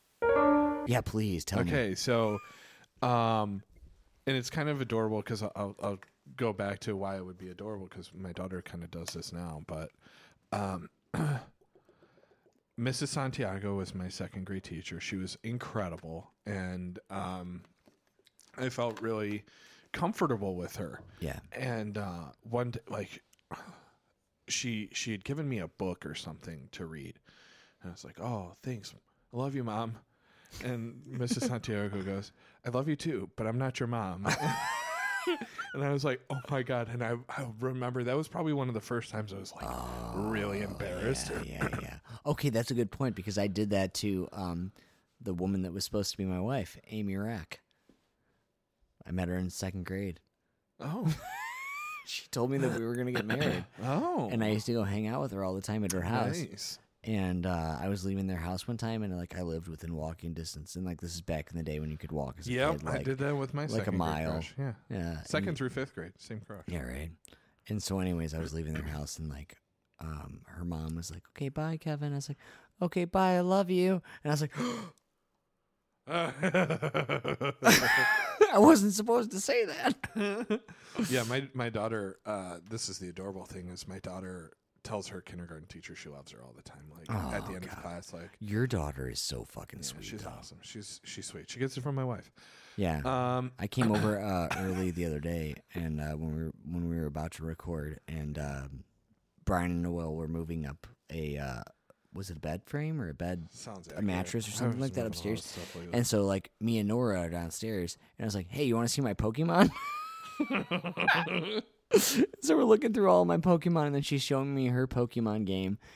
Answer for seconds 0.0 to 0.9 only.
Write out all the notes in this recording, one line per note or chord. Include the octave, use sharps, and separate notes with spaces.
A#4
C#5
D4